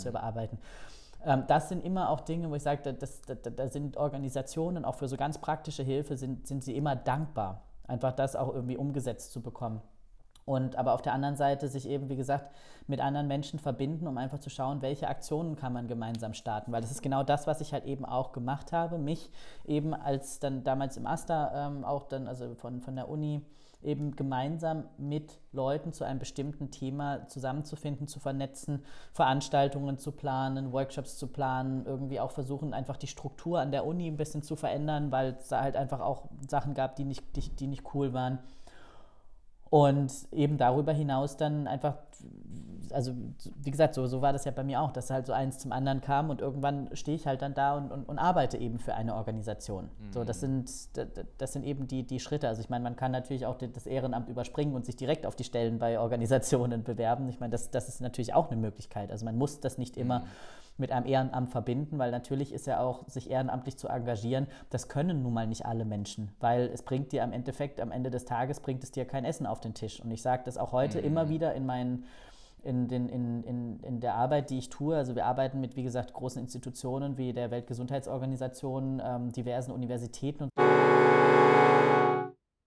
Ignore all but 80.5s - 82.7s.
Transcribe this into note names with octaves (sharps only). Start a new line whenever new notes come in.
B2 D3 F#3 C#4 F#4 G#4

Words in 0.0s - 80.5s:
zu überarbeiten? Ähm, das sind immer auch Dinge, wo ich sage, da, da, da, sind Organisationen auch für so ganz praktische Hilfe, sind, sind sie immer dankbar einfach das auch irgendwie umgesetzt zu bekommen. Und aber auf der anderen Seite sich eben, wie gesagt, mit anderen Menschen verbinden, um einfach zu schauen, welche Aktionen kann man gemeinsam starten. Weil das ist genau das, was ich halt eben auch gemacht habe. Mich eben als dann damals im AStA ähm, auch dann, also von, von der Uni, eben gemeinsam mit Leuten zu einem bestimmten Thema zusammenzufinden, zu vernetzen, Veranstaltungen zu planen, Workshops zu planen, irgendwie auch versuchen, einfach die Struktur an der Uni ein bisschen zu verändern, weil es da halt einfach auch Sachen gab, die nicht, die, die nicht cool waren. Und eben darüber hinaus dann einfach, also wie gesagt, so, so war das ja bei mir auch, dass halt so eins zum anderen kam und irgendwann stehe ich halt dann da und, und, und arbeite eben für eine Organisation. Mhm. So, das sind, das sind eben die, die Schritte. Also ich meine, man kann natürlich auch das Ehrenamt überspringen und sich direkt auf die Stellen bei Organisationen bewerben. Ich meine, das, das ist natürlich auch eine Möglichkeit. Also man muss das nicht immer. Mhm mit einem Ehrenamt verbinden, weil natürlich ist ja auch, sich ehrenamtlich zu engagieren, das können nun mal nicht alle Menschen, weil es bringt dir am Endeffekt, am Ende des Tages bringt es dir kein Essen auf den Tisch. Und ich sage das auch heute mhm. immer wieder in meinen in, den, in, in, in der Arbeit, die ich tue. Also wir arbeiten mit, wie gesagt, großen Institutionen wie der Weltgesundheitsorganisation, ähm, diversen Universitäten und